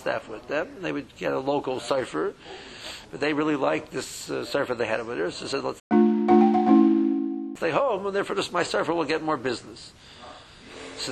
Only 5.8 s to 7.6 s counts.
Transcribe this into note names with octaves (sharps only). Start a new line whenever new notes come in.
A3 D4 F4
A3 D4 F4 F#5
G5
F#5
A3 C#4 E4 F#5